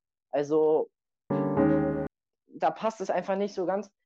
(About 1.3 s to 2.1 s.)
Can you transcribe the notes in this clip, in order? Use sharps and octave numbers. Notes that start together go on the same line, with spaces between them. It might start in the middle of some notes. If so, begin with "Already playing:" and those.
Already playing: D3 G3 A#3 C#4
D#2 D#3 G#3 C#4